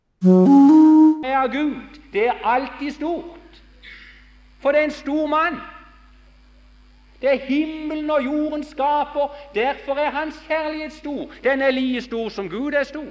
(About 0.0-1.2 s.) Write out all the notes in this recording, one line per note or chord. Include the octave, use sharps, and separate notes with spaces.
F#3
C#4
D#4